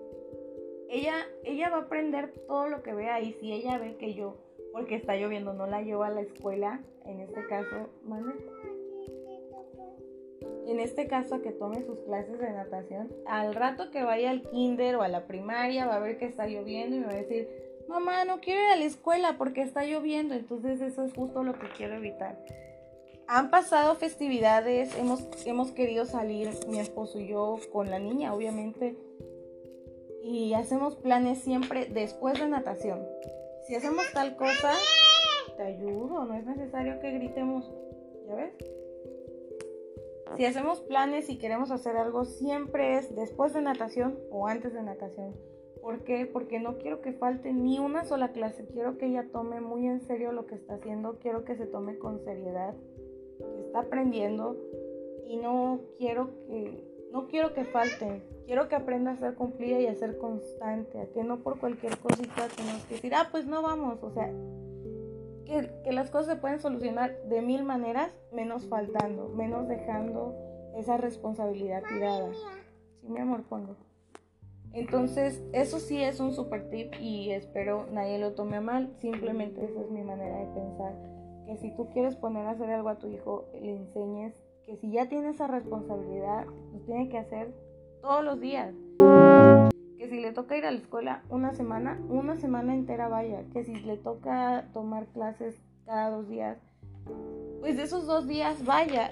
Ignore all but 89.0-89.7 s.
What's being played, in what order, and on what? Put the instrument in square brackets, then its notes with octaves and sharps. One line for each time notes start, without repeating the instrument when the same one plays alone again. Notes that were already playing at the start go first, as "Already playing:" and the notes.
Already playing: [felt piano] G3 [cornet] C#4
[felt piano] E3
A2